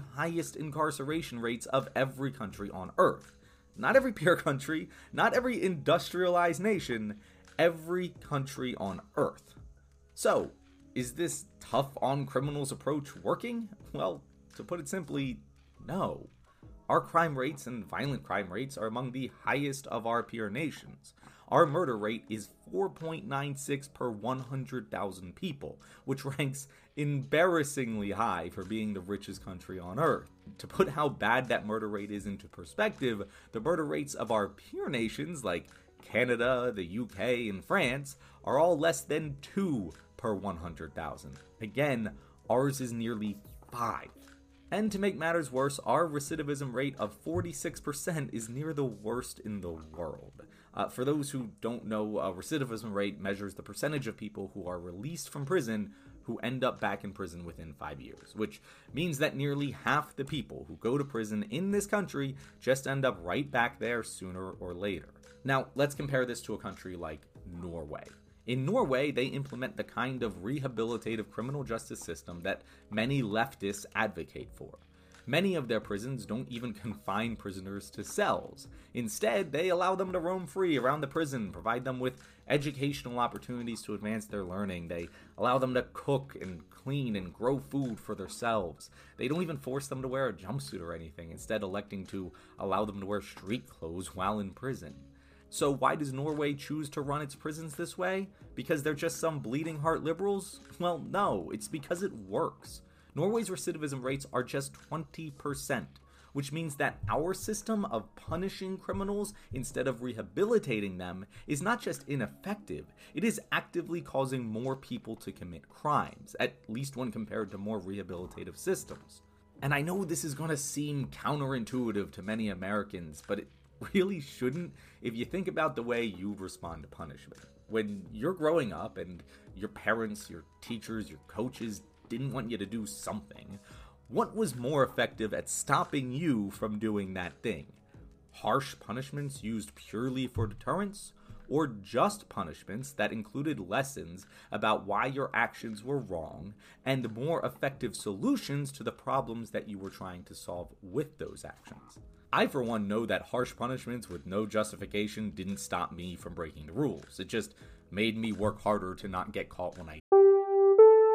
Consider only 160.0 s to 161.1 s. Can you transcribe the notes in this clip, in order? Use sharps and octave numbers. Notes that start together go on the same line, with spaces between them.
G4
A4